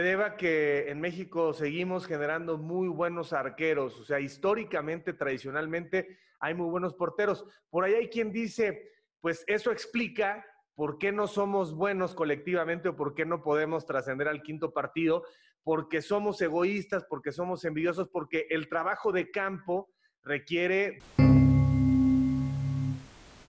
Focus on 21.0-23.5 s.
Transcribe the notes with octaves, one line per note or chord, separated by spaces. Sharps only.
D2 G#2 C#3 C4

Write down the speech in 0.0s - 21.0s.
deba que en México seguimos generando muy buenos arqueros? O sea, históricamente, tradicionalmente, hay muy buenos porteros. Por ahí hay quien dice, pues eso explica ¿Por qué no somos buenos colectivamente o por qué no podemos trascender al quinto partido? Porque somos egoístas, porque somos envidiosos, porque el trabajo de campo requiere